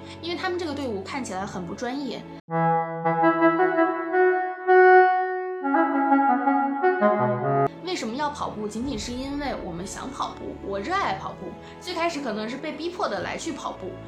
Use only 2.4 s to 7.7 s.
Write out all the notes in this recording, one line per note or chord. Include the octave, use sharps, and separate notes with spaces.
E3
E3
E4
E4
F#4
E4
F#4
F#4
C#4
E4
C#4
C#4
B3
C#4
F#4
G#3
B2
C#3